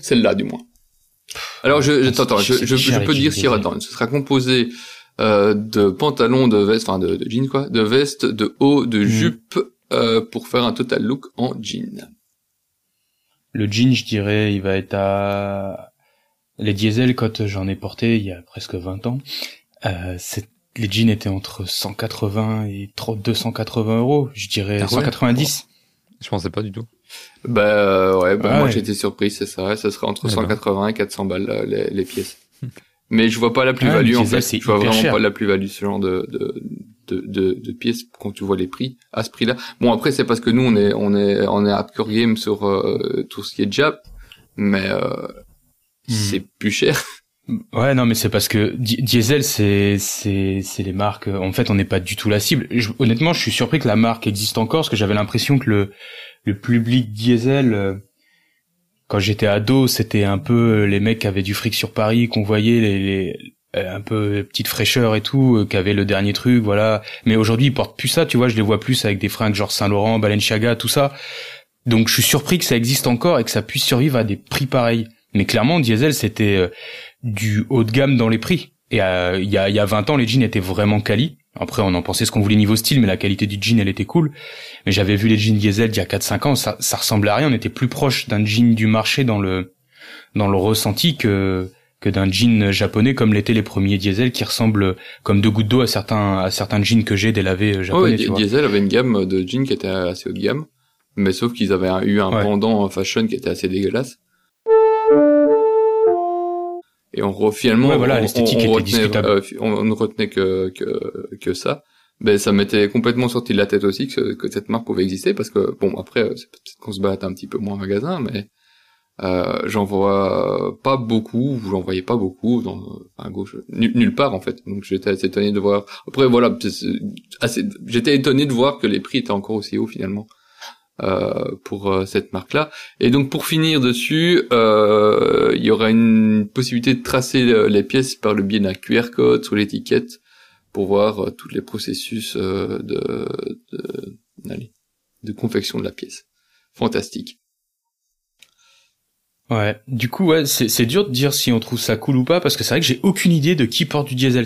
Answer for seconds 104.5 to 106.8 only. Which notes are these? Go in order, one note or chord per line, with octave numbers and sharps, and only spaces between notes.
A4
D4
A4
F4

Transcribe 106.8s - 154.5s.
Et on finalement, voilà, retenait. Euh, on ne retenait que, que que ça ben ça m'était complètement sorti de la tête aussi que, cette marque pouvait exister parce que bon après c'est peut-être qu'on se batte un petit peu moins en magasin mais euh, j'en vois pas beaucoup j'en voyais pas beaucoup dans à gauche nulle part en fait. Donc j'étais assez étonné de voir. Après voilà assez j'étais étonné de voir que les prix étaient encore aussi hauts finalement euh, pour euh, cette marque là et donc pour finir dessus euh, il y aura une possibilité de tracer les pièces par le biais d'un QR code sur l'étiquette pour voir euh, tous les processus euh, de, de, confection de la pièce. Fantastique. Ouais, du coup, c'est dur de dire si on trouve ça cool ou pas, parce que c'est vrai que j'ai aucune idée de qui porte du diesel.